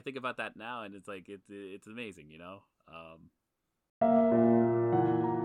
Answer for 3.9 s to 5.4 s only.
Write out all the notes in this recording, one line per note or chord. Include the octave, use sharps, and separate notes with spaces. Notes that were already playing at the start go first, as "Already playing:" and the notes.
A#3 E5
A#2
A#3
E3 F#5
A#5